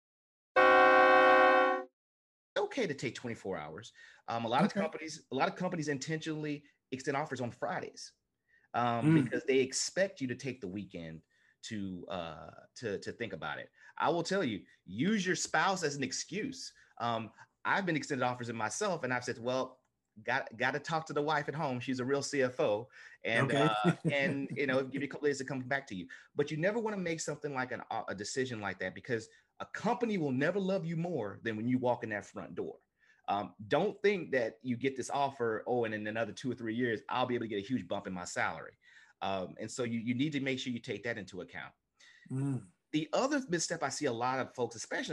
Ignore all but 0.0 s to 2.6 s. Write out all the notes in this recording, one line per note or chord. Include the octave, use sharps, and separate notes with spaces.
C4 C#4 D#4 F#4 C5 F#5